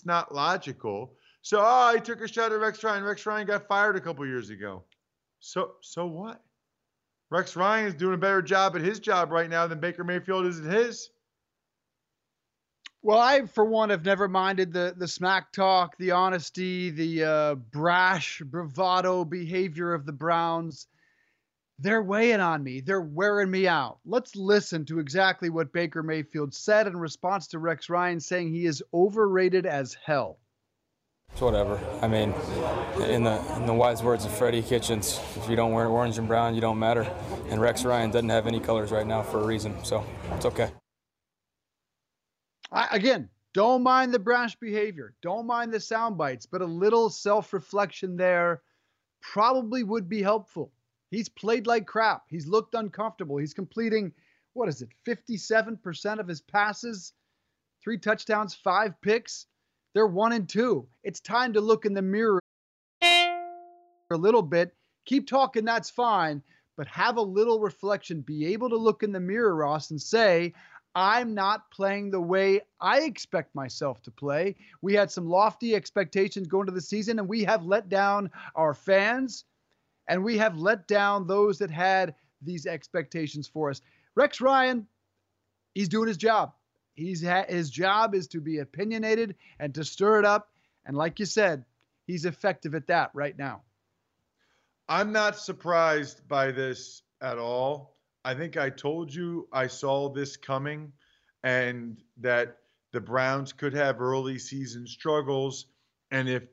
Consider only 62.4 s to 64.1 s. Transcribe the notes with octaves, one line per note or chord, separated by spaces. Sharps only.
F4